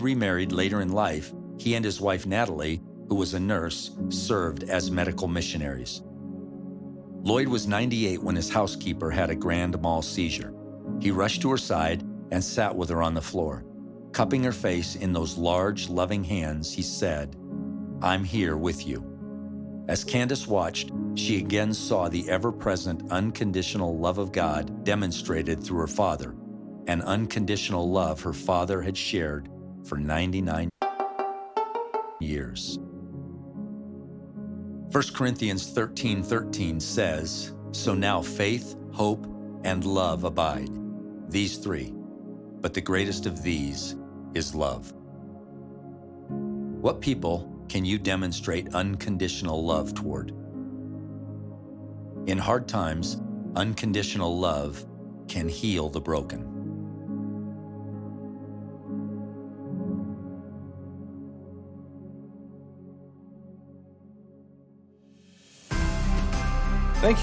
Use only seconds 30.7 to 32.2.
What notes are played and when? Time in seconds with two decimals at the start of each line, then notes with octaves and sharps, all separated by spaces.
30.82 G4
31.00 G4
31.19 G4
31.57 A4
31.75 A#4
31.94 A4